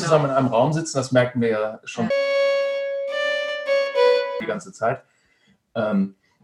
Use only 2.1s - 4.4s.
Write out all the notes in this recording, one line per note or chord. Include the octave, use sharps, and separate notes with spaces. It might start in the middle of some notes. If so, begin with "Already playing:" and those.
Already playing: C#5
D5
C#5
B4